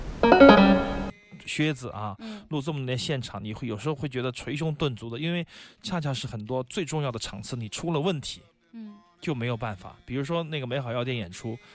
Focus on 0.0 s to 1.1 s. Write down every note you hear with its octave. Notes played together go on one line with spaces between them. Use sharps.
A#3
F#4
C#4
G#3
G3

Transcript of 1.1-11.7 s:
靴子啊，嗯录这么多年现场，你会有时候会觉得捶胸顿足的，因为恰恰是很多最重要的场次你出了问题。嗯就没有办法，比如说那个美好药店演出，